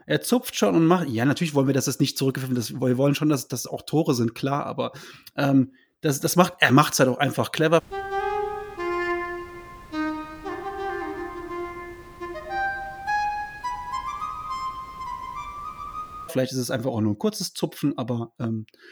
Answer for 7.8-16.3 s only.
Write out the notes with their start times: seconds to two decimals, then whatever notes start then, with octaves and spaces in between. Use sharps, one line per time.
7.91 G4
8.10 G4
8.20 G#4
8.77 F4
9.92 D#4
10.44 G4
10.49 F4
10.63 G4
10.77 G4
10.90 F4
11.02 D#4
11.14 F4
11.34 F4
11.48 F4
12.20 F4
12.34 D#5
12.49 G5
13.07 G#5
13.64 B5
13.92 C6
14.07 D6
14.20 D#6
14.50 C6
14.99 C6
15.06 B5
15.21 C6
15.35 D6
15.64 D#6
15.78 D6
15.92 D#6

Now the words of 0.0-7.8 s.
Er zupft schon und macht. Ja, natürlich wollen wir, dass es nicht zurückgeführt wird. Wir wollen schon, dass das auch Tore sind, klar, aber ähm, das, das macht, er macht es halt auch einfach clever.